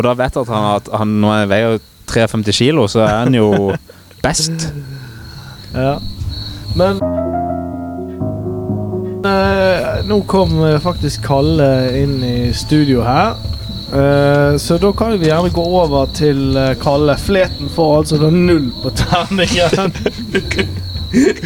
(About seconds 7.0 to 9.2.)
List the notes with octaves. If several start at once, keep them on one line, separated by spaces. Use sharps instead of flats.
F2 D#5
E5
F3
F5
F2 E5
F2
F#3
G#1
F#3
G#2
F#3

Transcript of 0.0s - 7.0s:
da vet han, at han når han veier 53 kilo, så er han jo best. ja. Men